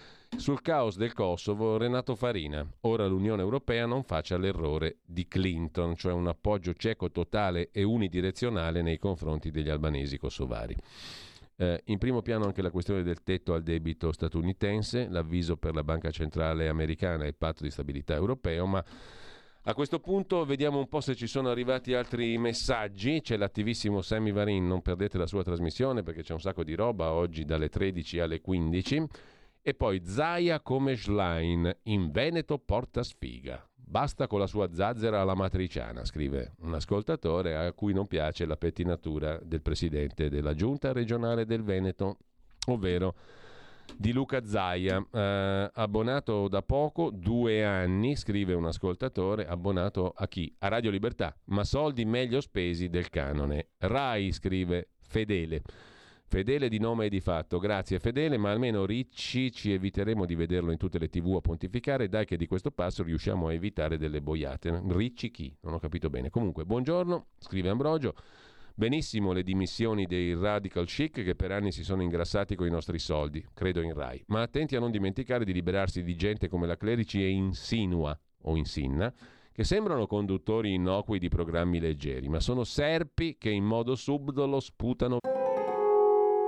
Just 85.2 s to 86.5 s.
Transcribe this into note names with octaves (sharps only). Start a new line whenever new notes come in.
C4
B4
A4
G#4
F#4